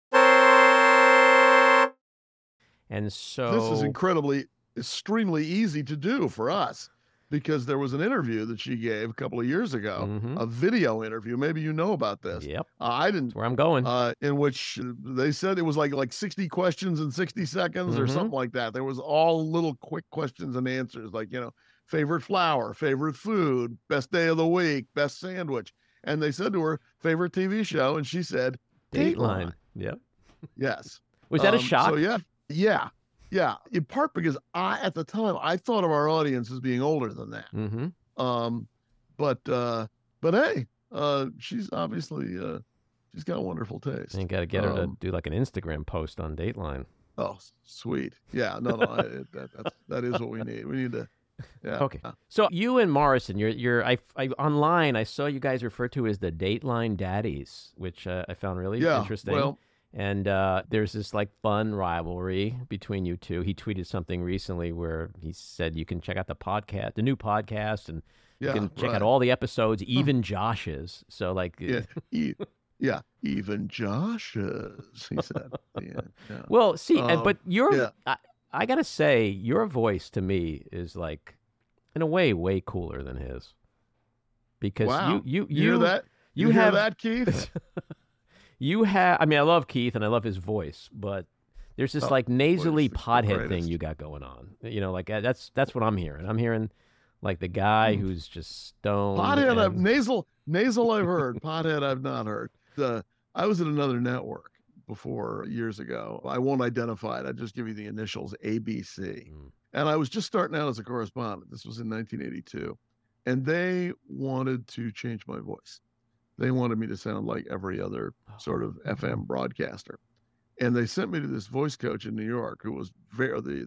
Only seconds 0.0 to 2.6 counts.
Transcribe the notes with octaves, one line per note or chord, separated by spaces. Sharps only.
C4 A#4 C5 C#5 A5 C6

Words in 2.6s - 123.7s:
And so This is incredibly, extremely easy to do for us because there was an interview that she gave a couple of years ago, Mhm. a video interview. Maybe you know about this. Yep, Uh, I didn't. that's where I'm going. Uh, in which they said it was like like 60 questions in 60 seconds or Mhm. something like that. There was all little quick questions and answers, like you know, favorite flower, favorite food, best day of the week, best sandwich. And they said to her, favorite TV show, and she said, Dateline. Yep. Yes. Was that a Um, shock? So yeah, yeah, yeah. In part because I, at the time, I thought of our audience as being older than that. Mm-hmm. Um, but uh, but hey, uh, she's obviously uh, she's got wonderful taste. You got to get her to Um, do like an Instagram post on Dateline. Oh, sweet. Yeah, no, no, I, that, that's, that is what we need. We need to. Yeah. Okay. So you and Morrison, you're you're I, I online I saw you guys referred to as the Dateline Daddies, which uh, I found really Yeah. interesting. Well, And uh, there's this like fun rivalry between you two. He tweeted something recently where he said you can check out the podcast, the new podcast, and yeah. you can check right. out all the episodes, even Josh's. So like, Yeah. E- yeah. Even Josh's, he said. Yeah. yeah. well, see, and, Um, but your. I, I gotta say, your voice to me is like, in a way, way cooler than his. Because wow. you, you, You hear that? you, hear have that, Keith? you have. I mean, I love Keith and I love his voice, but there's this Oh, like nasally pothead thing you got going on. You know, like uh, that's that's what I'm hearing. I'm hearing like the guy Mm. who's just stoned. Pothead, I've, and- nasal, nasal, I've heard. Pothead, I've not heard. The, I was at another network before years ago. I won't identify it. I just give you the initials ABC. Mm. And I was just starting out as a correspondent. This was in 1982. And they wanted to change my voice. They wanted me to sound like every other oh. sort of FM broadcaster. And they sent me to this voice coach in New York who was very the,